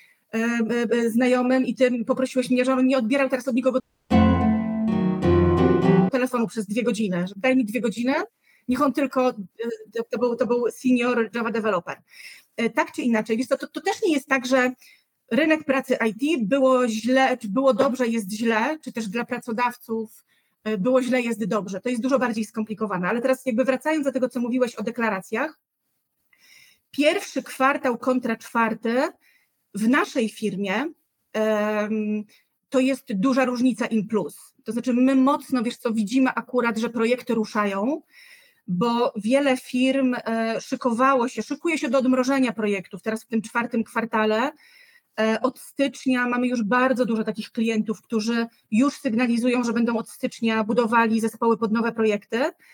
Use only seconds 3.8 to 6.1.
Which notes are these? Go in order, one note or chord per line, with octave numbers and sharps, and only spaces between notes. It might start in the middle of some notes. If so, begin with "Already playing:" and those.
F2 A3 C4 E4 E5 F#5
A3
D#3 F#3
F2 B2 D#3 F3
D#3 F3 C4 D4 F#4 G4
E3 F#3 B3 C4 G4 A4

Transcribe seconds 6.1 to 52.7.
telefonu przez dwie godziny, że daj mi dwie godziny, niech on tylko, to był, to był senior Java developer. Tak czy inaczej, wiesz, to, to, to też nie jest tak, że rynek pracy IT było źle, czy było dobrze, jest źle, czy też dla pracodawców E, było źle, jest dobrze. To jest dużo bardziej skomplikowane. Ale teraz jakby wracając do tego, co mówiłeś o deklaracjach, pierwszy kwartał kontra czwarty w naszej firmie to jest duża różnica in plus. To znaczy my mocno, wiesz co, widzimy akurat, że projekty ruszają, bo wiele firm e, szykowało się, szykuje się do odmrożenia projektów. Teraz w tym czwartym kwartale E, od stycznia mamy już bardzo dużo takich klientów, którzy już sygnalizują, że będą od stycznia budowali zespoły pod nowe projekty